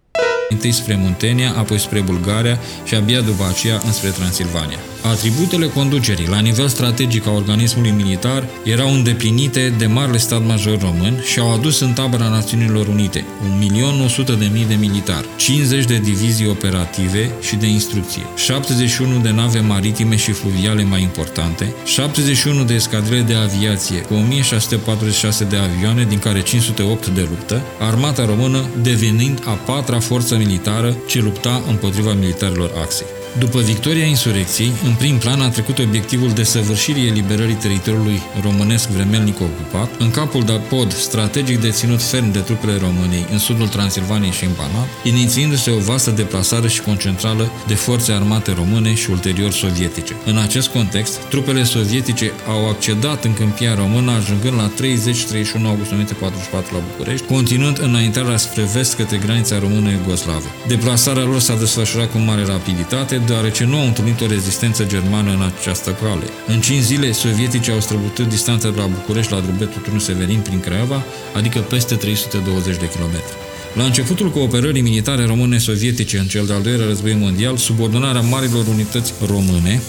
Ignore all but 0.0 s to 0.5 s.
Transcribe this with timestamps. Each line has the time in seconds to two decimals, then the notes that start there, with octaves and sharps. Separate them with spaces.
0.15 E5
0.19 B4
0.22 A#4